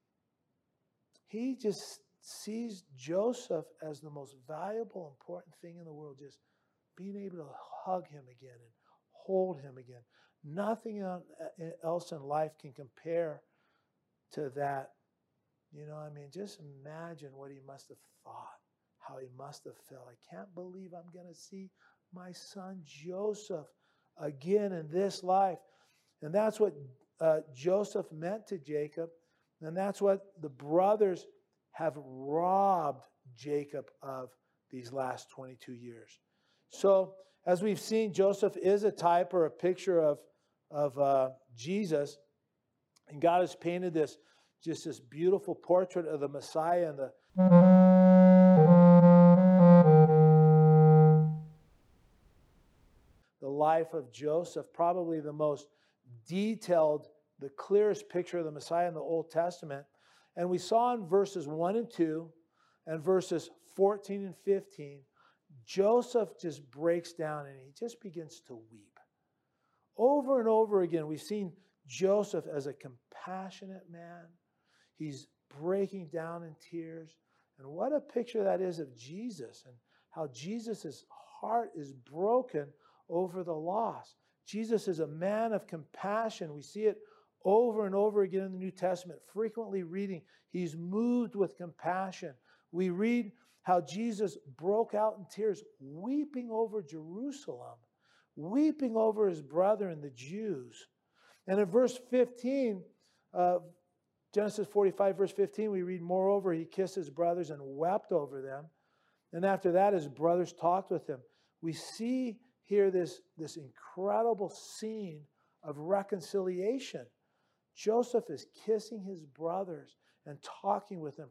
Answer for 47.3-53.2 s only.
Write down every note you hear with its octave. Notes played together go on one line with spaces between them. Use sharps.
F#3
F3
F#3
D#3
F3
F3
F#3
F3
D#3
D#3